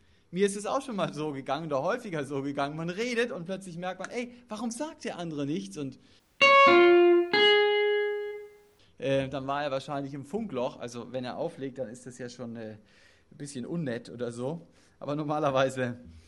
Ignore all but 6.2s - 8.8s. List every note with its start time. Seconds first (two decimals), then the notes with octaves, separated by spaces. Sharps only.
6.42 C#5
6.68 F4
7.33 G#4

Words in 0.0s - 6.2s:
Mir ist es auch schon mal so gegangen oder häufiger so gegangen. Man redet und plötzlich merkt man, ey, warum sagt der andere nichts? Und